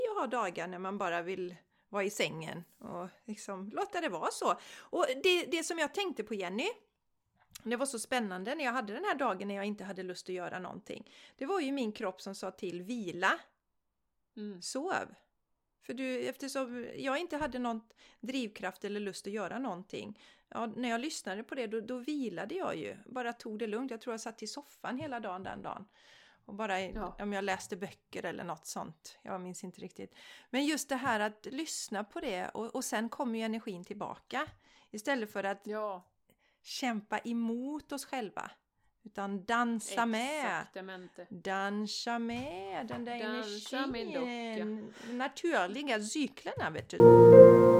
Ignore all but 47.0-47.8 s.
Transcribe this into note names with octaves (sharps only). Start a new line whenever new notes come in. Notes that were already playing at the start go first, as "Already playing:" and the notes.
Already playing: A#2 F3 A#4
C5